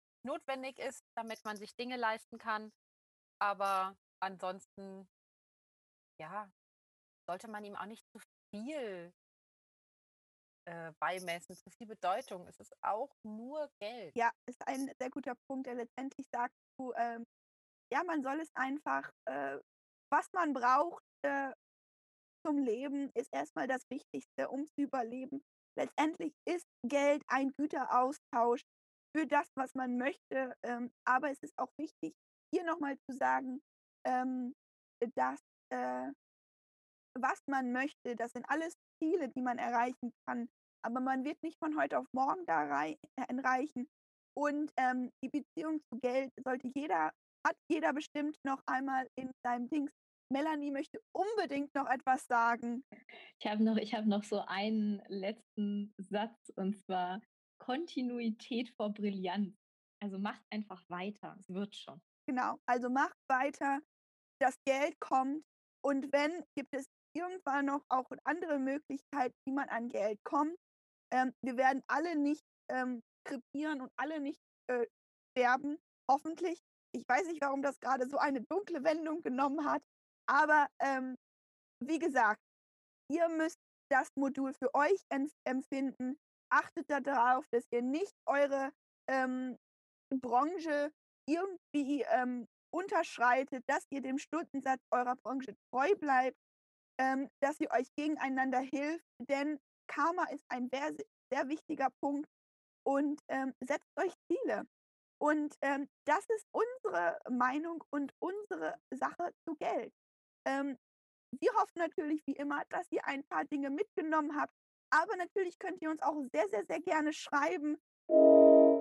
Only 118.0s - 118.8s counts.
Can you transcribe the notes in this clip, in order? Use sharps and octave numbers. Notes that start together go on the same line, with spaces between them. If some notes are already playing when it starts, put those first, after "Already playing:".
C#4 E4 G#4 A#4 D#5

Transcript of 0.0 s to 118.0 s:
notwendig ist, damit man sich Dinge leisten kann. Aber ansonsten, ja, sollte man ihm auch nicht zu viel äh, beimessen, zu viel Bedeutung. Es ist auch nur Geld. Ja, ist ein sehr guter Punkt, der letztendlich sagt, du, ähm, ja, man soll es einfach, äh, was man braucht äh, zum Leben, ist erstmal das Wichtigste, um zu überleben. Letztendlich ist Geld ein Güteraustausch für das, was man möchte. Ähm, aber es ist auch wichtig, hier nochmal zu sagen, ähm, dass äh, was man möchte, das sind alles Ziele, die man erreichen kann. Aber man wird nicht von heute auf morgen da erreichen. Und ähm, die Beziehung zu Geld sollte jeder, hat jeder bestimmt noch einmal in seinem Dings. Melanie möchte unbedingt noch etwas sagen. Ich habe noch, ich noch so einen letzten Satz und zwar Kontinuität vor Brillanz. Also macht einfach weiter, es wird schon. Genau, also macht weiter, das Geld kommt und wenn, gibt es irgendwann noch auch andere Möglichkeiten, wie man an Geld kommt. Ähm, wir werden alle nicht ähm, krepieren und alle nicht äh, sterben, hoffentlich. Ich weiß nicht, warum das gerade so eine dunkle Wendung genommen hat, aber ähm, wie gesagt, ihr müsst das Modul für euch empfinden. Achtet darauf, dass ihr nicht eure ähm, Branche irgendwie ähm, unterschreitet, dass ihr dem Stundensatz eurer Branche treu bleibt, ähm, dass ihr euch gegeneinander hilft, denn Karma ist ein sehr, sehr wichtiger Punkt und ähm, setzt euch Ziele. Und ähm, das ist unsere Meinung und unsere Sache zu Geld. Ähm, wir hoffen natürlich wie immer, dass ihr ein paar Dinge mitgenommen habt, aber natürlich könnt ihr uns auch sehr, sehr, sehr gerne schreiben,